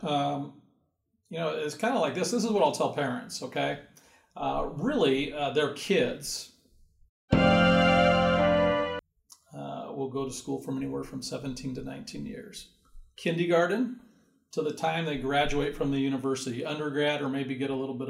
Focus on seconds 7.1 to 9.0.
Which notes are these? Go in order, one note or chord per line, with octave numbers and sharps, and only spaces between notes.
F1 G#2 C4 D5 F5 G5
D4 B4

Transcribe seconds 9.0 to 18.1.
uh, will go to school from anywhere from 17 to 19 years. Kindergarten to the time they graduate from the university, undergrad, or maybe get a little bit